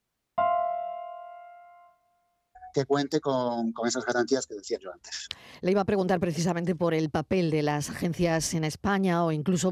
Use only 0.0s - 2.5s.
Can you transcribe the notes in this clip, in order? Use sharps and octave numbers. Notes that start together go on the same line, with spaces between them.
E5 F5 C6